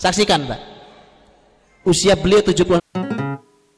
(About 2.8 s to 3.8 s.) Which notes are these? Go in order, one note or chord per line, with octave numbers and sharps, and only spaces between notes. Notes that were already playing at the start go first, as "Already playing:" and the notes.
F#3
C#4
A#3
C#3